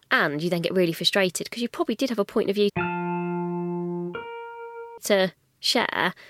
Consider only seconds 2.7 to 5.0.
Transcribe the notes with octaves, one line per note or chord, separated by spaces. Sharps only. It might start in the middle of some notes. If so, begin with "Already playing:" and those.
F3 A5 F6
A#4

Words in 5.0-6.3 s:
to share,